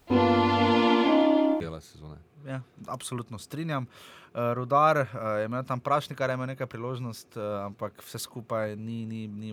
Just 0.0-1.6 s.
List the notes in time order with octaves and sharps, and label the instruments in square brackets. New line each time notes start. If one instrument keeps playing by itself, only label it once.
[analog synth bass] G2 [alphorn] A#3 [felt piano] B3 [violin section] D4 F4
[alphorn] A#3
[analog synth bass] C#4 [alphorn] D#4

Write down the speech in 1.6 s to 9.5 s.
dela sezone. ja, absolutno strinjam. Uh, Rudar uh, je imel tam prašnikar, je imel nekaj priložnost, uh, ampak vse skupaj ni, ni, ni